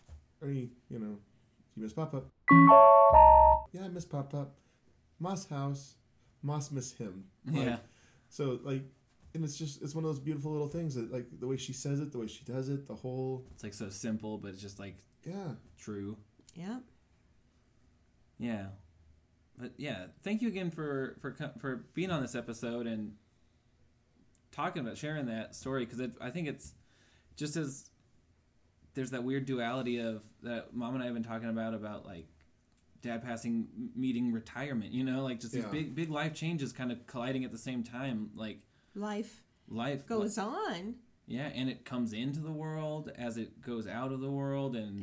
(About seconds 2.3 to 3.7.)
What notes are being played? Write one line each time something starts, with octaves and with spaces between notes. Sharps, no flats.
E3 C#4 C#6 B6
C#5 E5 A5 C#6
C2 D#5 A5 A#5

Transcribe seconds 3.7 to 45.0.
Yeah, I miss Pop Pop. Moss house, Moss miss him. Like, Yeah. So like, and it's just it's one of those beautiful little things that like the way she says it, the way she does it, the whole It's like so simple, but it's just like yeah. true. Yeah. Yeah. But yeah, thank you again for for for being on this episode and talking about sharing that story because I think it's just as there's that weird duality of that mom and I have been talking about about like dad passing meeting retirement you know like just these big big life changes kind of colliding at the same time like Life life goes on. yeah and it comes into the world as it goes out of the world and